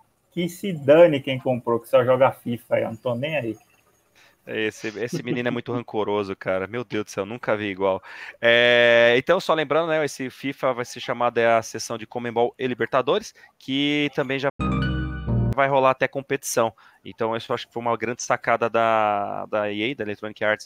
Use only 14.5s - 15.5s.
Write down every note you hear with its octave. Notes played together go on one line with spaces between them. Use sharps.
C2 C3 D#3 G3 D#6
D6
F#6
A#1 A#2 G3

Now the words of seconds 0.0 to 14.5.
que se dane quem comprou, que só joga FIFA, eu não tô nem aí. Esse, esse menino é muito rancoroso, cara. Meu Deus do céu, nunca vi igual. É, então, só lembrando, né? Esse FIFA vai ser chamado é a sessão de Comembol e Libertadores, que também já